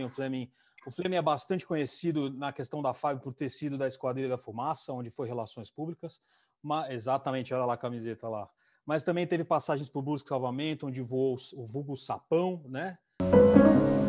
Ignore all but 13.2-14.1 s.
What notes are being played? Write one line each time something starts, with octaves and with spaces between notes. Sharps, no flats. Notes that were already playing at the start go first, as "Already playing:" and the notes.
Already playing: F#2
G#1 B4
G#1 C#4
D#4
C#3